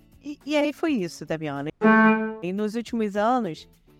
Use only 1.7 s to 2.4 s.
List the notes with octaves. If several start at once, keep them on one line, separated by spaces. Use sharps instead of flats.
A3